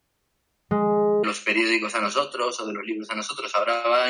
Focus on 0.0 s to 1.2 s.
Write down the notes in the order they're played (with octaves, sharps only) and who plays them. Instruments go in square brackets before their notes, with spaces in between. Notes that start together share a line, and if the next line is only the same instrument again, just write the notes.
[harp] G#3